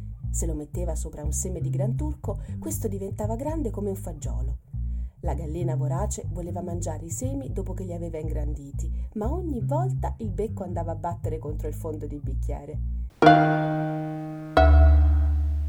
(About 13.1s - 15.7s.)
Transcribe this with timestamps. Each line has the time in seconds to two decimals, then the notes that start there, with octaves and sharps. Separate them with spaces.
13.22 D#3 A#4 F5 F#6
14.57 D2 E5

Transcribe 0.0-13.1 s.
Se lo metteva sopra un seme di gran turco, questo diventava grande come un fagiolo. La gallina vorace voleva mangiare i semi dopo che li aveva ingranditi, ma ogni volta il becco andava a battere contro il fondo di bicchiere.